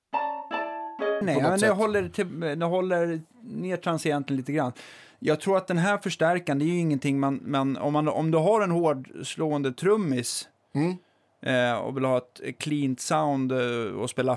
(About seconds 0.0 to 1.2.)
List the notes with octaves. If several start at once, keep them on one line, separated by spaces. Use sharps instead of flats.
C#4 D5 A5 A#5
E4 D5 A5
C#4 G#4 D#5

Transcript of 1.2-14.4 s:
nej. på men det håller, till, det håller ner transienten lite grann. Jag tror att den här förstärkaren, det är ju ingenting man... man om, man om du har en hårdslående trummis Mm. Eh, och vill ha ett cleant sound eh, och spela